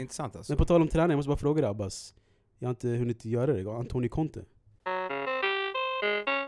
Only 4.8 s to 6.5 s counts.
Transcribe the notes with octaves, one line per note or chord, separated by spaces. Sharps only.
F#3
C#3
C4
G4
C5
G#3
C#4